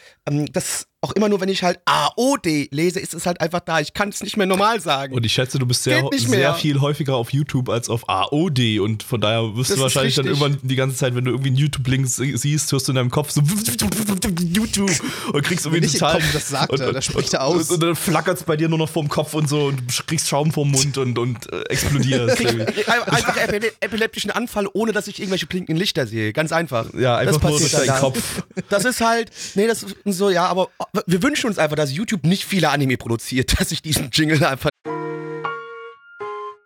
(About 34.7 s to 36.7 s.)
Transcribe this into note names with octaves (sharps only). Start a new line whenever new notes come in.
D#3 F4 A#4 B5
C#6 F6
G#4 C6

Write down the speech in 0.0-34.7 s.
ähm, das auch immer nur, wenn ich halt AOD lese, ist es halt einfach da. Ich kann es nicht mehr normal sagen. Und ich schätze, du bist sehr, sehr viel häufiger auf YouTube als auf AOD und von daher wirst Das du wahrscheinlich dann irgendwann die ganze Zeit, wenn du irgendwie einen YouTube-Link sie- siehst, hörst du in deinem Kopf so YouTube und kriegst irgendwie Wenn total. komm, das sagt er, und, das spricht und, er aus. Und, und dann flackert es bei dir nur noch vorm Kopf und so und du kriegst Schaum vorm Mund und, und äh, explodierst. einfach epile epileptischen Anfall, ohne dass ich irgendwelche blinkenden Lichter sehe. Ganz einfach. Ja, einfach das nur durch dann deinen. Kopf. Das ist halt, nee, das ist so, ja, aber wir wünschen uns einfach, dass YouTube nicht viele Anime produziert, dass ich diesen Jingle einfach